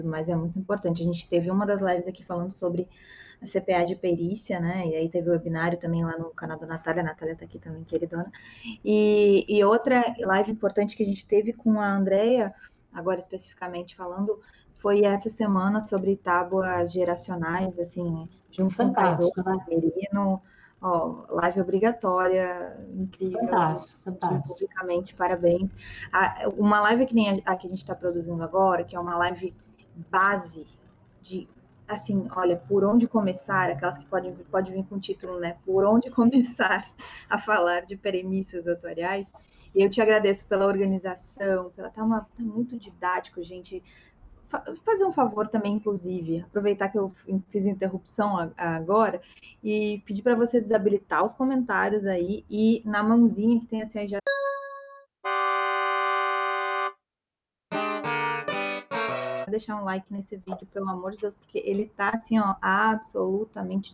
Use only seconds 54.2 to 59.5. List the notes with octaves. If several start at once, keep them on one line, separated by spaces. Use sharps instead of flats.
C#5
G4 D5 F#5 C6 D#6
G#3 D4 G4
D3 A#3
G3 B3 D5
A3 A#3 C#4
B2 E5